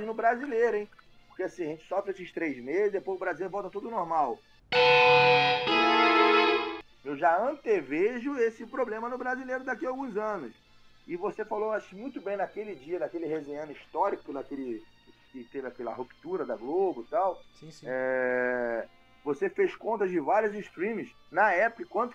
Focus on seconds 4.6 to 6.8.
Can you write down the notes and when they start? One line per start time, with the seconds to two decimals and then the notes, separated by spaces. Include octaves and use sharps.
4.73 B4 F#5 A5
5.68 A#3 E4 F4 G#4 A4